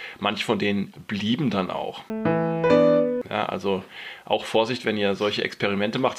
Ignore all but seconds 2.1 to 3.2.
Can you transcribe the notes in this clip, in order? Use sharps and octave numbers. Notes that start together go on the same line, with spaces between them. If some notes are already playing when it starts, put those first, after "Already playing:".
Already playing: A3
E3
B4
B3 D4 D5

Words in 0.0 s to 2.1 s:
manche von denen blieben dann auch.